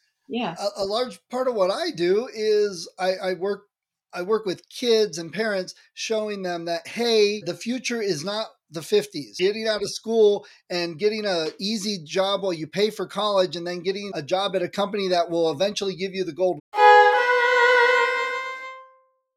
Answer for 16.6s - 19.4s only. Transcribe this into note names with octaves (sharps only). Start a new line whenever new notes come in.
G#4 B4
B4 C5